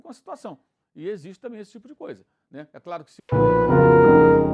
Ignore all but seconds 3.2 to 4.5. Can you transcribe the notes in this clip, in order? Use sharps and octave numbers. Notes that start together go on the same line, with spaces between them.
B1 A#2 F3 B3 B4
F2 C#3 F#3 B3 F4 A#4
F#1 F2 C#3 G#3 D#4